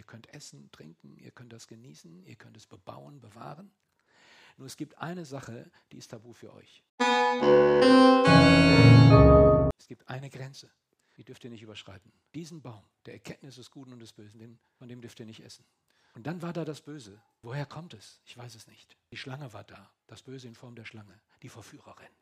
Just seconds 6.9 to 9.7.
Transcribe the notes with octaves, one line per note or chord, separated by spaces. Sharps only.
B3 G#5
D2 B4
C4 G4
F1 E3 C#4 F#6
A#2 D3 A4 A#4
C#2 C#3 G#4 D#5 A5 C#6